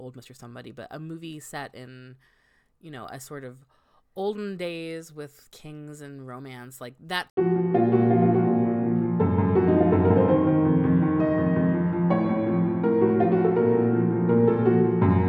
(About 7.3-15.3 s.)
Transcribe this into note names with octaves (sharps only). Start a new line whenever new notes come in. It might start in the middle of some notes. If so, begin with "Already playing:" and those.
F3 F#4
F3
A#2 F4
A#2 F#4
F3 F4
F4
F3
F#4
A#2
A#2
F3
F3
F#2 A4
F#2
F3 F#4
D#4
F3
F4
F#2 A4
A#4
F#2
C5
D#3 C5
D#3
F2
F2
D#3
D#3 D#5
F2
F2
F3
F3
A2 C#5
A2
F3
F3
A2 A#4
A2 F#4
F3 F4
F#4
F3
A4
A#2 A#4
A#2
F3
F3
A#2 A#4
A#2 A4
F3 F#4
F3
F#2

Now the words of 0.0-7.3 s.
old Mr. Somebody, but a movie set in, you know, a sort of olden days with kings and romance, like that